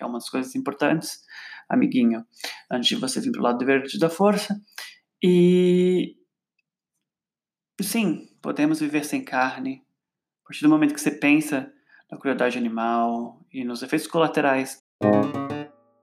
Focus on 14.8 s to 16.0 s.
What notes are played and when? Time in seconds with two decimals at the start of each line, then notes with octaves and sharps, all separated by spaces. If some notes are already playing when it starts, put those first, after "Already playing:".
15.02 G#2 C3
15.13 C#3
15.23 D3
15.34 C#3
15.50 D3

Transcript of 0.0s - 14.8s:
uma das coisas importantes, amiguinho, antes de você vir pro lado verde da força. E. Sim, podemos viver sem carne. A partir do momento que você pensa na crueldade animal e nos efeitos colaterais